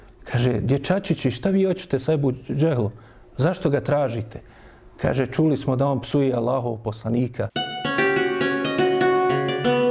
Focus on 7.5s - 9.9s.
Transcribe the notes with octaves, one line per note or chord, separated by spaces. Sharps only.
F#5
C#4
G4
F#4
C#4
D#5
F#4
F#4
C#3
D5
B3